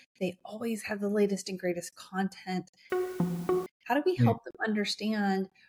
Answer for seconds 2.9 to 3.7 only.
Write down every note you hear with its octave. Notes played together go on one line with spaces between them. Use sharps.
F#4
F3
F#4